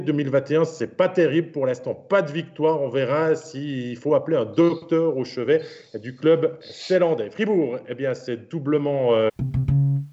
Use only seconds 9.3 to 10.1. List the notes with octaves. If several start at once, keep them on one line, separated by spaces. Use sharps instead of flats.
C3
C3
C#3